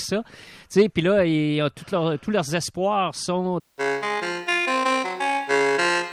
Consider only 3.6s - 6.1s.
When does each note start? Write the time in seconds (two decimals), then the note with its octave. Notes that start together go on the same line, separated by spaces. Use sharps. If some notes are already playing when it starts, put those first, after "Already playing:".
3.79 C#3
4.02 G#3
4.22 F3
4.48 F4
4.67 C4
4.85 C4
5.04 F#3
5.20 C#4
5.49 C#3
5.78 F3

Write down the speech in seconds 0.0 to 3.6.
ça. Tu sais, puis là, ils leur- tous leurs espoirs sont